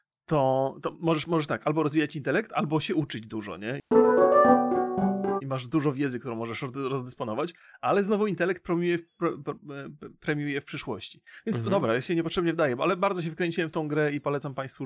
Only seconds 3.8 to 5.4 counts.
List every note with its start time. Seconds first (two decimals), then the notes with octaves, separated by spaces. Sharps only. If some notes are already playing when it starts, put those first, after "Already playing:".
3.91 B3 A4
4.04 B4
4.17 F#4 C#5
4.32 D5
4.44 B3 G5
4.71 F#4
4.98 G3 F#5
5.24 G4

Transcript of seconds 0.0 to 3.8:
to, to możesz, możesz tak, albo rozwijać intelekt, albo się uczyć dużo, nie?